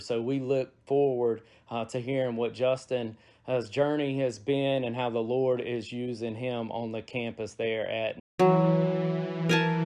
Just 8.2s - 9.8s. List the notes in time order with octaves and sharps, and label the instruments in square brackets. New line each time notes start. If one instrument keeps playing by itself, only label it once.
[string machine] E3 [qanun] F#3
[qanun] A#4 G#5 A5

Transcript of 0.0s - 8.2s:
So we look forward uh, to hearing what Justin journey has been and how the Lord is using him on the campus there at